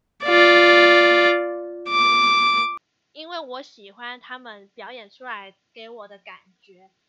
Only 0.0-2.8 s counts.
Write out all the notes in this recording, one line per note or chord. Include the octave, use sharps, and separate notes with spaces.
F4 D5
D6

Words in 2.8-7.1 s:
因为我喜欢他们表演出来给我的感觉，